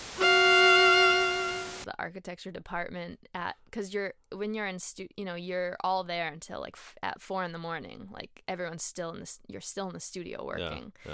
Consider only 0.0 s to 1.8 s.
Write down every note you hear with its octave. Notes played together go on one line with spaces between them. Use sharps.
F#4 F5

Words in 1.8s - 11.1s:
the architecture department at because you're when you're in stu you know you're all there until like f- at four in the morning like everyone's still in this you're still in the studio working Yeah.